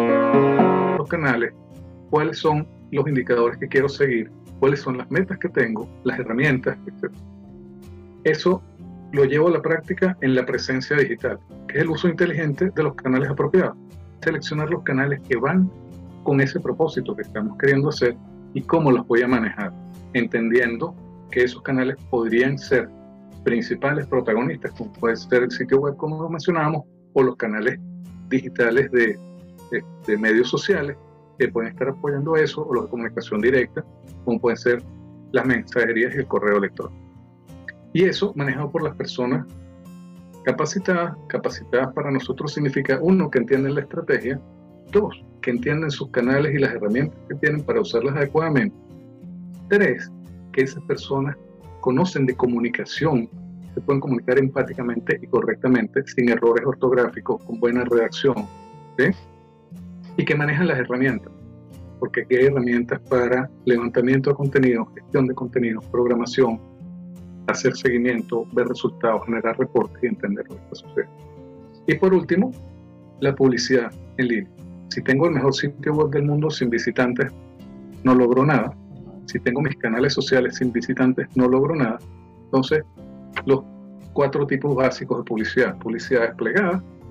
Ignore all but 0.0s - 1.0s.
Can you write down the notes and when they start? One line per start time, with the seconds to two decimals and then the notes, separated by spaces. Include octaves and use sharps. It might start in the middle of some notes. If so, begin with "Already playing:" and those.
Already playing: A#2
0.09 C#4
0.33 C#3
0.59 F#3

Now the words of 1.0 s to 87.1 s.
los canales, cuáles son los indicadores que quiero seguir, cuáles son las metas que tengo, las herramientas, etc. Eso lo llevo a la práctica en la presencia digital, que es el uso inteligente de los canales apropiados. Seleccionar los canales que van con ese propósito que estamos queriendo hacer y cómo los voy a manejar, entendiendo que esos canales podrían ser principales protagonistas, como puede ser el sitio web, como lo mencionábamos, o los canales digitales de, de, medios sociales que pueden estar apoyando eso, o de comunicación directa, como pueden ser las mensajerías y el correo electrónico. Y eso manejado por las personas capacitadas. Capacitadas para nosotros significa, uno, que entienden la estrategia, dos, que entienden sus canales y las herramientas que tienen para usarlas adecuadamente, tres, que esas personas conocen de comunicación se pueden comunicar empáticamente y correctamente, sin errores ortográficos, con buena redacción, y que manejan las herramientas, porque aquí hay herramientas para levantamiento de contenido, gestión de contenido, programación, hacer seguimiento, ver resultados, generar reportes y entender lo que está sucediendo. Y por último, la publicidad en línea. Si tengo el mejor sitio web del mundo sin visitantes, no logro nada. Si tengo mis canales sociales sin visitantes, no logro nada. Entonces, los cuatro tipos básicos de publicidad. Publicidad desplegada,